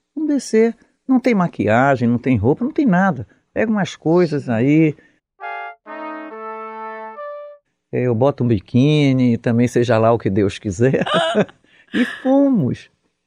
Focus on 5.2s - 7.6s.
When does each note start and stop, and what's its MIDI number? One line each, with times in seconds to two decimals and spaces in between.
5.40 5.69 67
5.40 5.69 69
5.40 5.69 74
5.40 5.69 77
5.40 5.69 80
5.87 6.28 57
5.87 6.28 61
5.87 6.28 63
6.31 7.10 57
6.31 7.10 69
7.17 7.51 74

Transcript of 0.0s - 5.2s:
vamos descer. Não tem maquiagem, não tem roupa, não tem nada. Pega umas coisas aí,